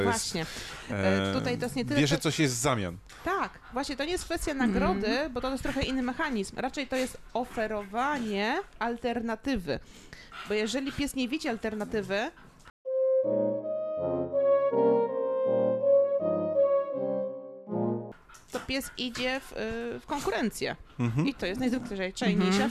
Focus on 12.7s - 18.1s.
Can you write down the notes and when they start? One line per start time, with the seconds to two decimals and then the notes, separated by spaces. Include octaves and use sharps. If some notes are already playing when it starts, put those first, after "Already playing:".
12.86 C5
13.23 A#2 G#3 D#4 C#5
13.60 D#5
13.97 F2 C#3 F3 C4
14.34 C#5
14.71 C3 G3 A#3 C#4 A#4
15.08 C5
15.45 A#2 G3 A#3 C#4
15.81 C#5
16.18 G2 F3 G#3 D#4 D#5
16.55 C#5
16.92 C3 G3 C#4 C5
17.67 A#2 F3 G#3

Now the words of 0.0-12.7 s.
jest... Właśnie. E, Tutaj to jest nie tyle... Bierze coś jest w zamian. Tak, właśnie to nie jest kwestia nagrody, mm. bo to jest trochę inny mechanizm. Raczej to jest oferowanie alternatywy. Bo jeżeli pies nie widzi alternatywy,